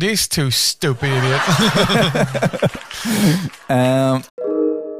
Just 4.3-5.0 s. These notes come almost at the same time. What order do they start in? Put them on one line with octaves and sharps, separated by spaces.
B4 D#5 G#4 D#4 A#4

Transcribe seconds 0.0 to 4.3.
these two stupid idiots. Um,